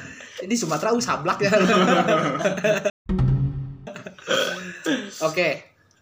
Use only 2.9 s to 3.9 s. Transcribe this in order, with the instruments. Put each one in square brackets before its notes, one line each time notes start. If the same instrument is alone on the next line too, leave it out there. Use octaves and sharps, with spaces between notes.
[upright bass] F#3
C3
C#3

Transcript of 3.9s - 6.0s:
Oke.